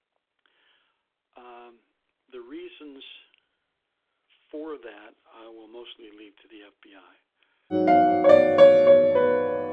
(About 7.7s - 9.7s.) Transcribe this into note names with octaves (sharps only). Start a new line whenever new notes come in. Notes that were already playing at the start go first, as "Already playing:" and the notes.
Already playing: G#2 F#3 F#5
F5
C#5
D5
C#5
C#5
B4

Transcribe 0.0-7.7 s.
Um, the reasons for that I will mostly leave to the FBI.